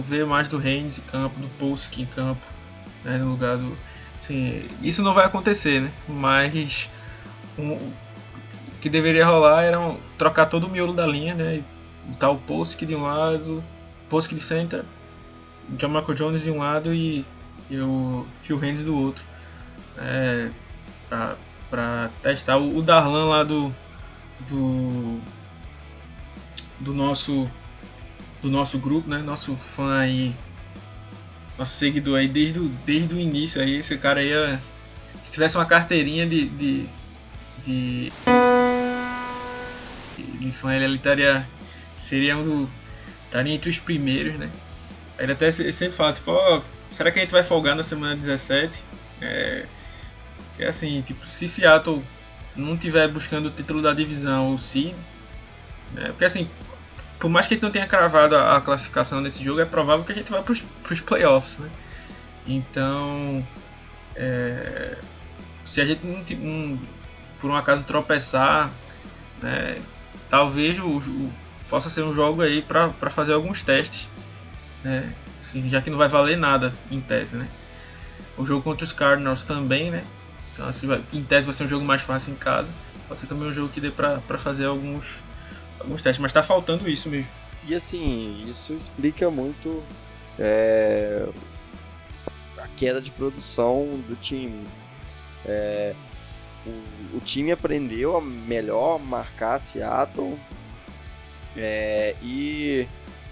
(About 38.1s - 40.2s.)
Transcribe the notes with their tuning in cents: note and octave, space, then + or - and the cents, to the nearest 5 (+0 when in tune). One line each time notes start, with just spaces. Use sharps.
B3 -5